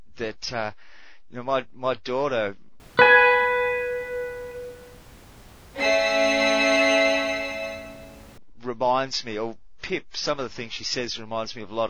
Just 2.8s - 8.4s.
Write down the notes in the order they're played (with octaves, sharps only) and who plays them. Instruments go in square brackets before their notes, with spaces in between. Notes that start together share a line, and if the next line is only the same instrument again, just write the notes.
[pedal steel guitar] B4 G#5
[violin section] A3 C#4 E6 C7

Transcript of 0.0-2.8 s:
that uh, you know my my daughter